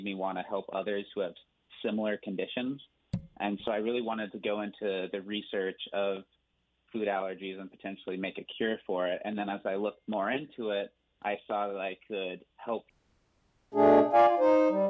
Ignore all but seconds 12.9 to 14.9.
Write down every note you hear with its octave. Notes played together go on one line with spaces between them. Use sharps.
B2 A3 D4 G#4
F4 D5 F5 G#5
F4
D#4 C5
G3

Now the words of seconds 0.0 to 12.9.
me want to help others who have similar conditions. And so I really wanted to go into the research of food allergies and potentially make a cure for it. And then as I looked more into it, I saw that I could help